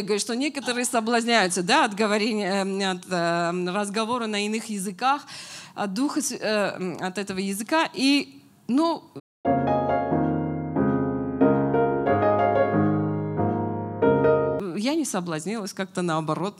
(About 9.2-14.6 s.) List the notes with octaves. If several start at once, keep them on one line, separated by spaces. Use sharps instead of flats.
F2 C#3 A#3 C#5 F5
D#5 G#5
C#5 F5
F2 D#3 A#3
F2 C#3 G#3
C#2 C#3 G#3 A#4 D#5
F4 A#4
G#2 G#3 C#5 F5
D#5 G#5
C#5 F5
C#5 F5
G#2 D#3 G#3
G#2 F3 A#3
F2 C#3 G#3 A#4 D#5
A#4 D#5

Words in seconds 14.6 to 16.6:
я не соблазнилась, как-то наоборот.